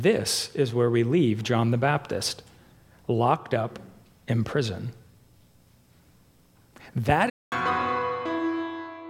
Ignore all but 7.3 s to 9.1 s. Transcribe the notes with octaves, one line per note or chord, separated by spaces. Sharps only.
F2 B2 C#6
G2 F#4 B4 B5 D#6
E4